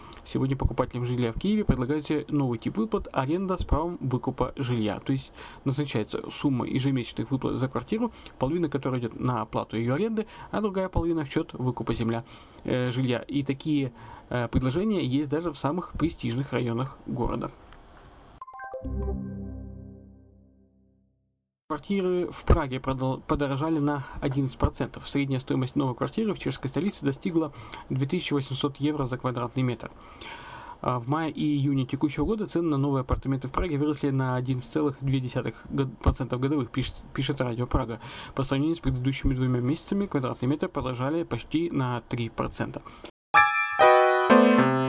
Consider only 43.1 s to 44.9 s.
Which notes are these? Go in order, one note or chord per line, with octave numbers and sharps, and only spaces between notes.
G#5 D6 E6 G#6 A6 D7
F#4 B4 D#5 G5
A3 B3 C5 D5
C3